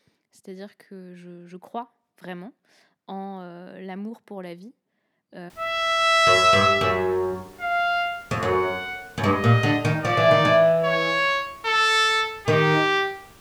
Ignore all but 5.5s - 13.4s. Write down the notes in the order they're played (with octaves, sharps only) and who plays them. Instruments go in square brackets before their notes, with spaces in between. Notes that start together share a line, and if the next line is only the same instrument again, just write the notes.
[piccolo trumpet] E5
[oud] F#2
G2
F#2
[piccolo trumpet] F5
[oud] F2
[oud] F#2 [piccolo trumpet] F#5
[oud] F#2
[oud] G2 [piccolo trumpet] D#5
[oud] A#2
D3
D#3
[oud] F3 [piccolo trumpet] D5
[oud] E3
D#3
E3
[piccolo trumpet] C#5
A4
[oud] D#3 [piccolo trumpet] G4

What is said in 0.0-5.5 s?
C'est-à-dire que je, crois vraiment en l'amour pour la vie.